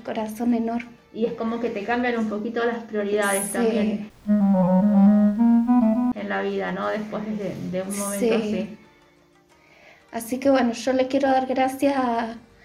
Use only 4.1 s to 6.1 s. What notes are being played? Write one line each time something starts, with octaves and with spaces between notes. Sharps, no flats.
G#3
G3
F#3
F3
F#3
G#3
G3
G#3
A#3
B3
A3
B3